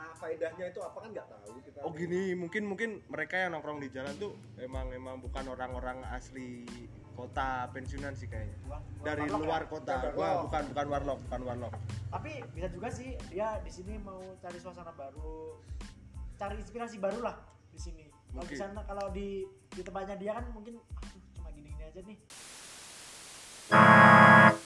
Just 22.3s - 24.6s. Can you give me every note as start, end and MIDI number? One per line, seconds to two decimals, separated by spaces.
23.72 24.48 45
23.72 24.48 49
23.72 24.48 53
23.72 24.48 56
23.72 24.48 57
23.72 24.48 92